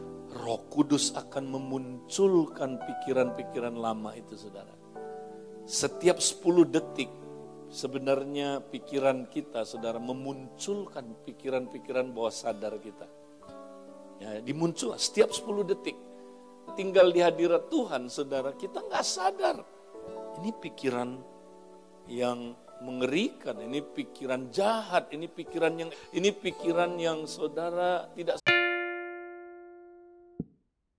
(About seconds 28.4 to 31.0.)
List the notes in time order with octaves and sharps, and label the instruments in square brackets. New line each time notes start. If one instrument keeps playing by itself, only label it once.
[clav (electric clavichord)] F4 D5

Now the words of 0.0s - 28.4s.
Roh Kudus akan memunculkan pikiran-pikiran lama itu saudara setiap 10 detik sebenarnya pikiran kita saudara memunculkan pikiran-pikiran bawah sadar kita. Ya dimuncul setiap 10 detik. Tinggal di hadirat Tuhan saudara kita nggak sadar. Ini pikiran yang mengerikan, ini pikiran jahat, ini pikiran yang ini pikiran yang saudara tidak